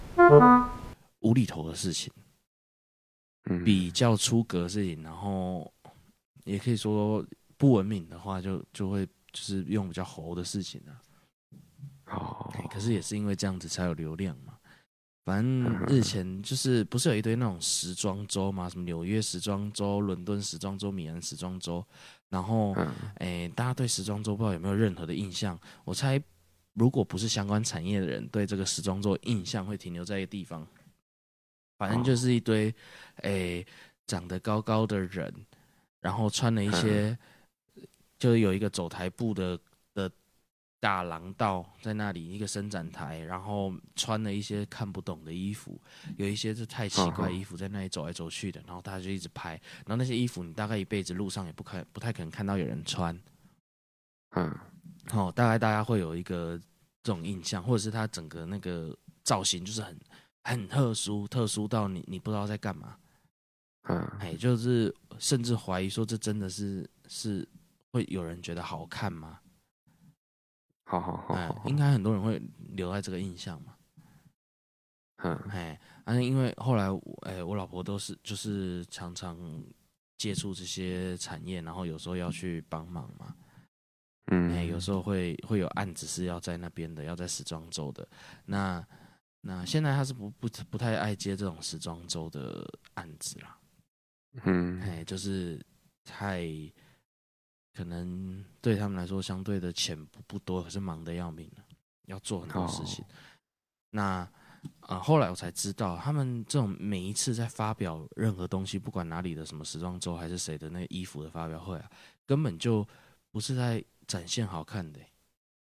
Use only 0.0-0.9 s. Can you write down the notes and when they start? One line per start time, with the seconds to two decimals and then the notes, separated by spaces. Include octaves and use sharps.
0.19 F4
0.29 D3
0.40 B3